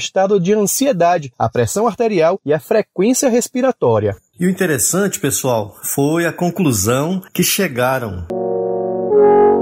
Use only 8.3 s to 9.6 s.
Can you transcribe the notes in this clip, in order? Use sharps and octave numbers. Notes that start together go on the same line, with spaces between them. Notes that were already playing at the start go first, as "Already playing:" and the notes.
Already playing: A#2 F#3 A#3
F#2 C#3 F#3 A#3 G#4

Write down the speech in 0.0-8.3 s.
estado de ansiedade, a pressão arterial e a frequência respiratória. E o interessante, pessoal, foi a conclusão que chegaram